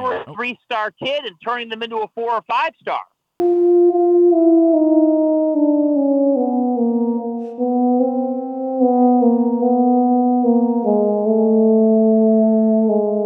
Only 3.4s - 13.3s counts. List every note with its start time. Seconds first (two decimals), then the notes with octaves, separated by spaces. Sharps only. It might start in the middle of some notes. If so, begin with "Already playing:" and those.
Already playing: F4
3.92 F4
4.33 E4
4.74 D#4
5.55 D4
5.96 C#4
6.36 B3
6.77 A#3
7.59 B3
8.00 C4
8.81 B3
9.22 A#3
9.62 B3
10.44 A#3
10.85 G#3
11.26 A3
12.89 G#3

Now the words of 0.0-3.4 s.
were a oh, three star kid and turning them into a four or five star.